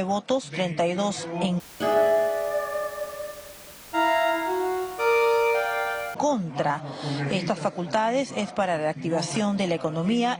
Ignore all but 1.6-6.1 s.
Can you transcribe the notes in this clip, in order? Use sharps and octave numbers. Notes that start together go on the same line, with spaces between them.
G#4 D5 E5 F#5
E4 F5 A#5
F#4
A#4 D5 D6 D#6
D5 F5 G5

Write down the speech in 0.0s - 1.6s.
votos, 32 en